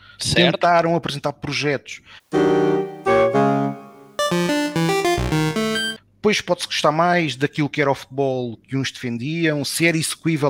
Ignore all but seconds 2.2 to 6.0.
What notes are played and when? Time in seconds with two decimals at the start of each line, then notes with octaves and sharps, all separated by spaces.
2.34 D#3 F#3 D4 G4
3.07 A#2 G4 C#5
3.34 C#3 G#3
4.19 D5
4.31 F3
4.49 D4
4.76 E3
4.89 G4
5.05 F4
5.18 B1
5.32 D#3
5.56 A3
5.75 G6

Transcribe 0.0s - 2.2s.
certo. tentaram apresentar projetos.